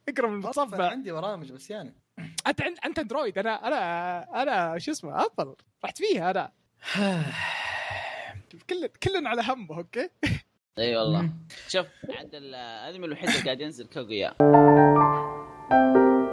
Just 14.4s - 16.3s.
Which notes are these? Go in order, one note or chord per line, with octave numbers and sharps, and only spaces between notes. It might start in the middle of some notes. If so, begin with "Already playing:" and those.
Already playing: D3 D5 E5 G5
F5 A5
A5
G5 A#5
D6
A5 C6
C4 E5 G5
G4 A#4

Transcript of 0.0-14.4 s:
اقرأ من المتصفح عندي برامج بس يعني. أنت عند- أنت اندرويد أنا أنا أنا شو اسمه ابل رحت فيها أنا. كل كلنا على همه أوكي؟ إي والله. شوف عاد الأنمي الوحيد اللي قاعد ينزل كوغيا.